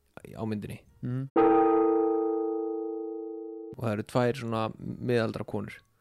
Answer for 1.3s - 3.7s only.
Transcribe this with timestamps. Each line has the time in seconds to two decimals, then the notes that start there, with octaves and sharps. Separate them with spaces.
1.36 E4 A4 A#4 G5 D#6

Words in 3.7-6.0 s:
og það eru tvær svona miðaldra konur